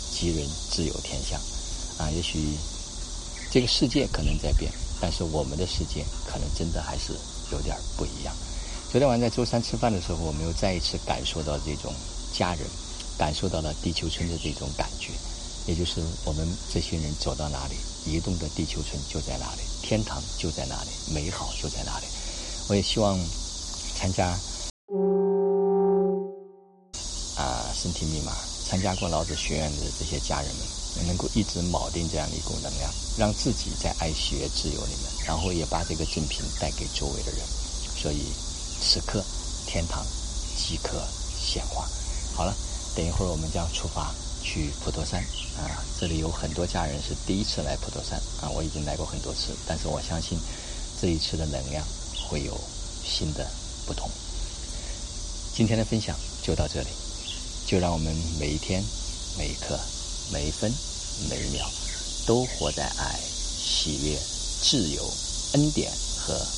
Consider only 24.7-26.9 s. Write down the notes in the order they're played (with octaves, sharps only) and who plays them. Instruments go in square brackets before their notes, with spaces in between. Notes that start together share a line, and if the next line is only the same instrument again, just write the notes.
[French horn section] F#3 G4